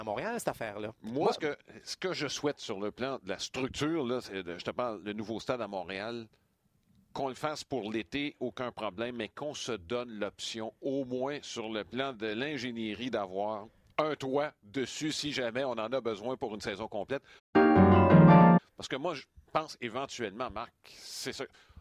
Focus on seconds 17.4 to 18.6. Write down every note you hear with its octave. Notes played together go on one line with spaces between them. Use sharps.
A#3 D#4 G4 C#5 F5
F#2 G3
F4 B5 E7
D#3 F3 G#3 A#3 C4 F4
D5 F5 A5 D6
A#3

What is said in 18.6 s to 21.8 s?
Parce que moi, pense éventuellement, Marc, c'est ça.